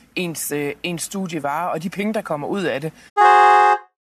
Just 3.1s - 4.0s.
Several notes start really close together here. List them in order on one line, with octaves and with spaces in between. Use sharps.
G#4 F#4 C5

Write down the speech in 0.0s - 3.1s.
ens, øh, ens studie varer. Og de penge, der kommer ud af det,